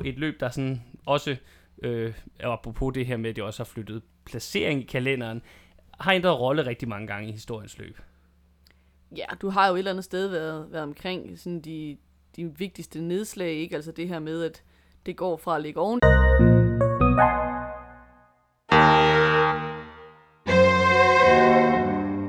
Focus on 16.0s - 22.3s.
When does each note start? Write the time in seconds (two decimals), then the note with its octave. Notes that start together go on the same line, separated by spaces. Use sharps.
16.02 C2 A#4 C5 D#5 F#6 A#6
16.39 A#2 F3
16.81 C#5
17.00 B1 B3 D#6
17.18 D#5 F#5 G#5 A5 C6
18.72 D#2 A#4
20.48 F#2 C5
20.89 F#4
21.20 D#2 F#4
21.80 G2